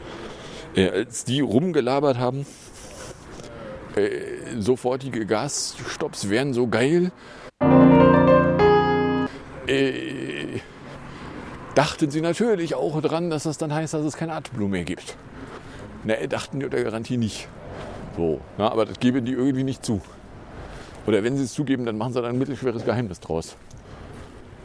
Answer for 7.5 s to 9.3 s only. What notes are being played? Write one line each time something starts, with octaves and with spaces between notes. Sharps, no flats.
F2 D3 F3 A#3 D4
C4
D4
A#4
C5
D5
C5
G#4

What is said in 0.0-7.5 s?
Äh, als die rumgelabert haben, äh, sofortige Gasstopps wären so geil,